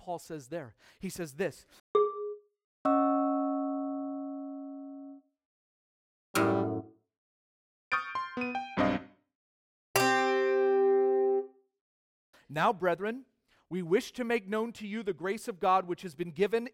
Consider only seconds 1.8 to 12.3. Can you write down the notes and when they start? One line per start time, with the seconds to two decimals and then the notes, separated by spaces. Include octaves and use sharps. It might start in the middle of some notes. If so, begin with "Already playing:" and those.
1.95 G#4
2.85 C#4 D#5 F#5 C#6 E6
6.35 F#2 A2 G3
7.92 C#6 D#6 F6 G6 A6 D7
8.15 C6
8.37 B3 D#7
8.55 G5
8.77 B1 G2 C4 D4 D#5 F5
9.96 C4 G4